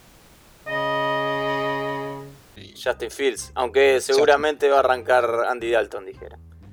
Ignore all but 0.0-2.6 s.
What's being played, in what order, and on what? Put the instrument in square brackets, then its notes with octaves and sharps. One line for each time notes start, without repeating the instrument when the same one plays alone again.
[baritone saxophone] C#3 [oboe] D#5